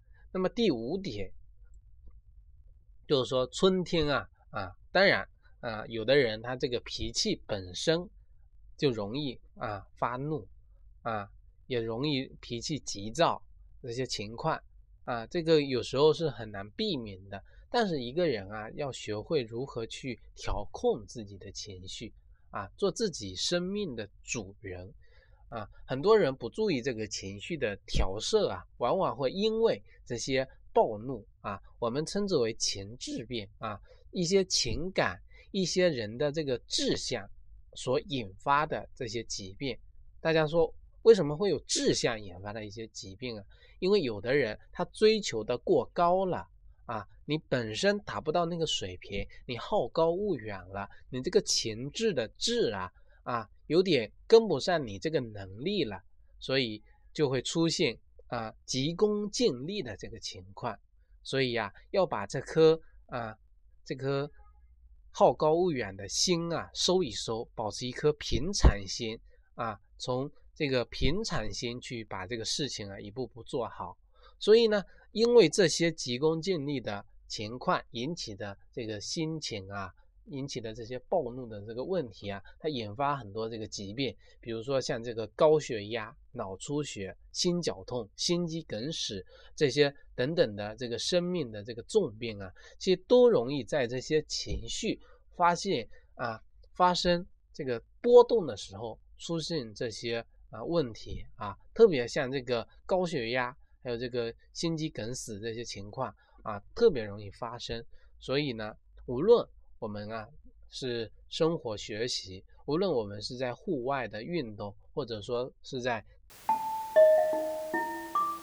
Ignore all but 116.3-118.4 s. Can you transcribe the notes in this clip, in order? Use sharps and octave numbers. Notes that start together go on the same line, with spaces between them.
A5
D#5
F5
D#4
E4
D6